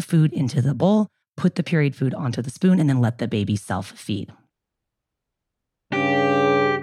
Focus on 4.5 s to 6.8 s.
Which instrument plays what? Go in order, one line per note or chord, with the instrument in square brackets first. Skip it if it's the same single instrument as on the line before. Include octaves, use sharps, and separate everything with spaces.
[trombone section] G2 C#3 [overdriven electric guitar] G4